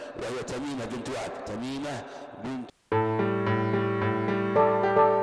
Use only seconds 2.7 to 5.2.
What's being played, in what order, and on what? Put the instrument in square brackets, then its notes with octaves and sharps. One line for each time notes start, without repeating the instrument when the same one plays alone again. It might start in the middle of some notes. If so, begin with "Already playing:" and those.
[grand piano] A2 [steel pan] A4
[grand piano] G3
A2
G3
A2
G3
[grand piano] G3 [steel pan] A4 D5
[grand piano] G4
[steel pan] A4 D5